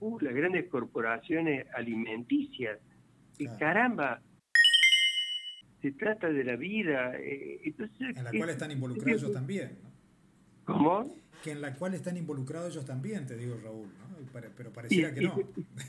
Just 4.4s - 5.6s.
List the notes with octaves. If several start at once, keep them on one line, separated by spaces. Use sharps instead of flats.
A#6
F#7
G7
C7
F#7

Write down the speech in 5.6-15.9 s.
se trata de la vida. Eh, entonces, en la cual están involucrados ellos también. ¿no? ¿Cómo? Que en la cual están involucrados ellos también, te digo Raúl, ¿no? pero pareciera que no.